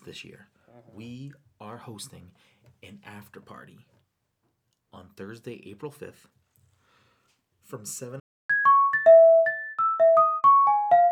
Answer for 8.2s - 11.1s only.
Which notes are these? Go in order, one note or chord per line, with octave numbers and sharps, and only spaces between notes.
G#6
C#6
A6
E5
A6
E6
E5
D#6
C#6
G#5
F5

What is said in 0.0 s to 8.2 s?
this year, we are hosting an after party on Thursday, April 5th from 7